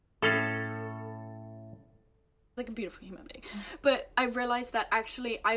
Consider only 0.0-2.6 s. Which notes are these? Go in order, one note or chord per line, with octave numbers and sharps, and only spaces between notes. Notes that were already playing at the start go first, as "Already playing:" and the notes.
A2 C#4 A4 F5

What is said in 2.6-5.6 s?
like a beautiful human being. But I realized that actually I